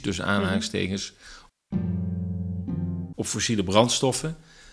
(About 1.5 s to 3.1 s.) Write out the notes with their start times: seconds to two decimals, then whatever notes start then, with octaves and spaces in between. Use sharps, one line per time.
1.72 F#2 A2 F3 G3
2.68 F#2 D#3 F3 C4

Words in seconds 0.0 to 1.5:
dus aanhalingstekens, mm -hmm.